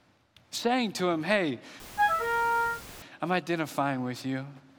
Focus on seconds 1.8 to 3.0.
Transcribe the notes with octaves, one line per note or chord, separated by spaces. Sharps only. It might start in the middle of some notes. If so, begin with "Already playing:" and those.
G#5
E5
A#4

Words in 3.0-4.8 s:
I'm identifying with you.